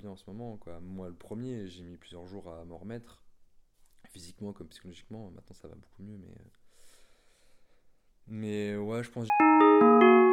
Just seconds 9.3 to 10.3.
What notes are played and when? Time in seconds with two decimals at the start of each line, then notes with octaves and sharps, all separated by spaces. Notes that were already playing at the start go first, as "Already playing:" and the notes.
Already playing: G#5
9.40 D#4
9.61 G#4
9.81 A#3
10.01 F#4